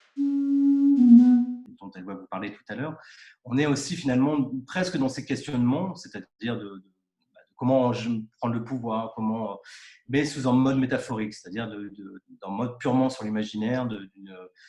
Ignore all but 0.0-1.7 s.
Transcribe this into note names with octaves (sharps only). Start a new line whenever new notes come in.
C#4
B3
A#3
B3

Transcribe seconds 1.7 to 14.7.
dont elle va vous parler tout à l'heure. On est aussi finalement presque dans ces questionnements, c'est-à-dire de, comment prendre le pouvoir, comment, mais sous un mode métaphorique, c'est-à-dire d'un mode purement sur l'imaginaire, d'une